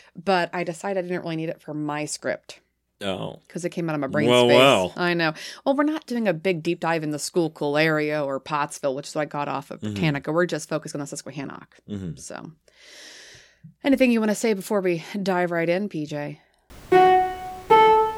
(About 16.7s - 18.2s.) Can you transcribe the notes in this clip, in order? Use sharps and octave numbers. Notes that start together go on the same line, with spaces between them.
F#4
A4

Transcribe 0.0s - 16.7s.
but I decided I didn't really need it for my script Oh, because it came out of my brain Well, space. well. I know. Well, we're not doing a big deep dive in the Schuylkill area or Pottsville, which is what I got off of Mhm. Britannica. We're just focused on the Susquehannock. hmm So, anything you want to say before we dive right in, PJ?